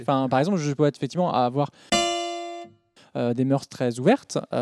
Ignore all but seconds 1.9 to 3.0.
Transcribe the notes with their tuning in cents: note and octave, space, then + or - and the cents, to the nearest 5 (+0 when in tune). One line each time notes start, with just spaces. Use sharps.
F4 -25 D5 +0